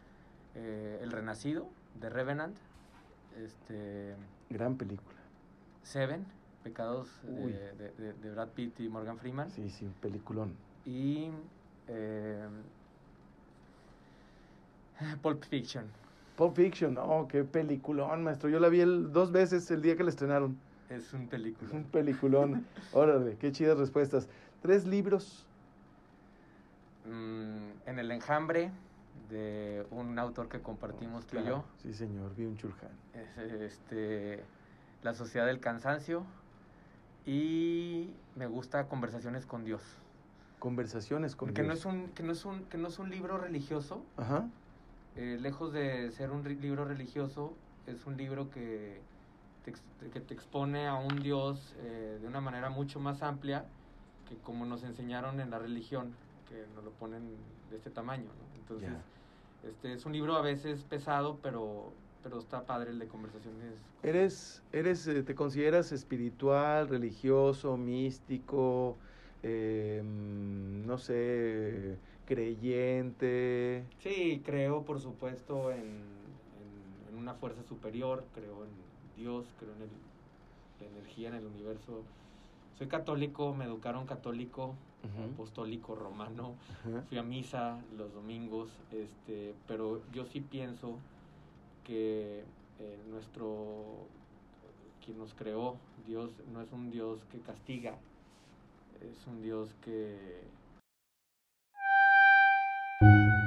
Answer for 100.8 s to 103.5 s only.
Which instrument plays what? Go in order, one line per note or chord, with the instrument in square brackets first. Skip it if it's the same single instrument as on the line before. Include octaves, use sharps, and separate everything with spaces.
[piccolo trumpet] G5
[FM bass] G#2 [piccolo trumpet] F#5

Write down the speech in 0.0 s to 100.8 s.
Eh, el Renacido, de Revenant. Este, Gran película. Seven, Pecados de, de, Brad Pitt y Morgan Freeman. Sí, sí, un peliculón. Y eh, Pulp Fiction. Pulp Fiction, oh, qué peliculón, maestro. Yo la vi dos veces el día que la estrenaron. Es un peliculón. Un peliculón. Órale, qué chidas respuestas. ¿Tres libros? Mm, en el enjambre de un autor que compartimos tú y yo. Sí, señor, vi un este, La Sociedad del Cansancio y me gusta Conversaciones con Dios. Conversaciones con que Dios. No es un, que, no es un, que no es un libro religioso. Ajá. Eh, lejos de ser un libro religioso, es un libro que que te expone a un Dios eh, de una manera mucho más amplia que como nos enseñaron en la religión, que nos lo ponen de este tamaño. Entonces, este es un libro a veces pesado, pero, pero está padre el de conversaciones. ¿Eres, eres eh, te consideras espiritual, religioso, místico? Em, no sé, creyente. Sí, creo, por supuesto, en, en una fuerza superior, creo en Dios, creo en el, la energía, en el universo. Soy católico, me educaron católico, apostólico, romano. Fui a misa los domingos, este, pero yo sí pienso que eh, nuestro quien nos creó, Dios no es un Dios que castiga, es un Dios que,